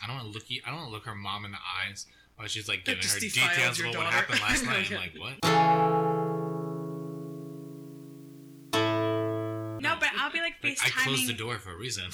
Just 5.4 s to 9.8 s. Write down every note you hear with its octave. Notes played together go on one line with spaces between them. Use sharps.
C#3 E3 C#4 A4
A2 A3 E4